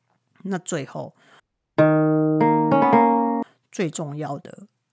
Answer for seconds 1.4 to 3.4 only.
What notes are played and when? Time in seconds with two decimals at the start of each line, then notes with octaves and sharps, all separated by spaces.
1.78 D#3
2.41 A#3
2.71 C#4
2.82 B3
2.93 A#3